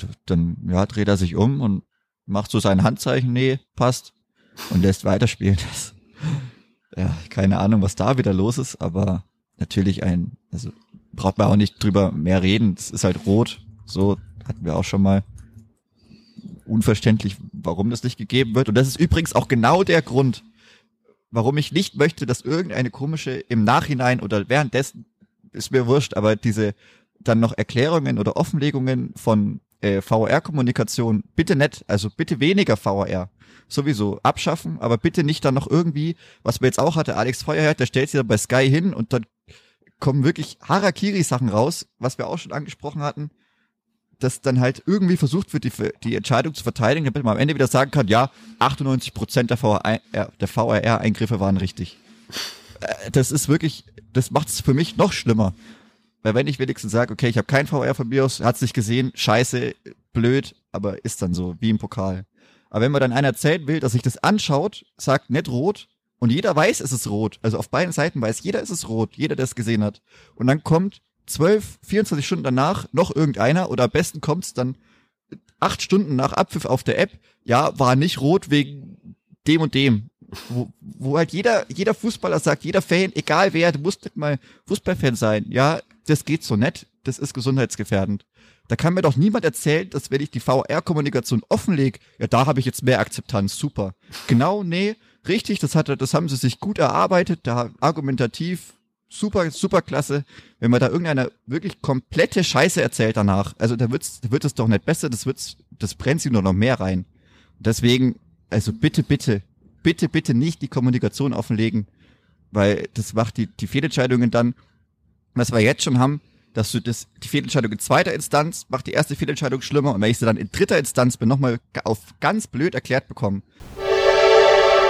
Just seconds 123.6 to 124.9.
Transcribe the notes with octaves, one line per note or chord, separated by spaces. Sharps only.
G4 A4 C#5 D5 E5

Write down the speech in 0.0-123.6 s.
dann, ja, dreht er sich um und macht so sein Handzeichen, nee, passt, und lässt weiterspielen. Das, ja, keine Ahnung, was da wieder los ist, aber natürlich ein, also braucht man auch nicht drüber mehr reden. Es ist halt rot. So hatten wir auch schon mal unverständlich, warum das nicht gegeben wird. Und das ist übrigens auch genau der Grund, warum ich nicht möchte, dass irgendeine komische im Nachhinein oder währenddessen ist mir wurscht, aber diese dann noch Erklärungen oder Offenlegungen von äh, VR-Kommunikation bitte nicht, also bitte weniger VR. Sowieso abschaffen, aber bitte nicht dann noch irgendwie, was wir jetzt auch hatte, Alex Feuerherd, der stellt sich dann bei Sky hin und dann kommen wirklich Harakiri-Sachen raus, was wir auch schon angesprochen hatten, dass dann halt irgendwie versucht wird, die, die Entscheidung zu verteidigen, damit man am Ende wieder sagen kann, ja, 98 Prozent der, VR, der VRR-Eingriffe waren richtig. Äh, das ist wirklich, das macht es für mich noch schlimmer. Weil wenn ich wenigstens sage, okay, ich habe kein VR von mir aus, hat's nicht gesehen, scheiße, blöd, aber ist dann so, wie im Pokal. Aber wenn man dann einer erzählen will, dass sich das anschaut, sagt nicht rot, und jeder weiß, es ist rot. Also auf beiden Seiten weiß jeder, es ist rot. Jeder, der es gesehen hat. Und dann kommt 12, 24 Stunden danach noch irgendeiner oder am besten kommt es dann acht Stunden nach Abpfiff auf der App. Ja, war nicht rot wegen dem und dem. Wo, wo halt jeder, jeder Fußballer sagt, jeder Fan, egal wer, du musst nicht mal Fußballfan sein. Ja, das geht so nett. Das ist gesundheitsgefährdend. Da kann mir doch niemand erzählen, dass wenn ich die VR-Kommunikation offenlege, ja, da habe ich jetzt mehr Akzeptanz. Super. Genau, nee richtig, das hat, das haben sie sich gut erarbeitet, da argumentativ, super, super klasse. Wenn man da irgendeiner wirklich komplette Scheiße erzählt danach, also da wird's, wird es doch nicht besser, das wird's, das brennt sie nur noch mehr rein. Deswegen, also bitte, bitte, bitte, bitte nicht die Kommunikation offenlegen, weil das macht die, die Fehlentscheidungen dann, was wir jetzt schon haben, dass du das, die Fehlentscheidung in zweiter Instanz macht die erste Fehlentscheidung schlimmer und wenn ich sie dann in dritter Instanz bin, nochmal auf ganz blöd erklärt bekommen,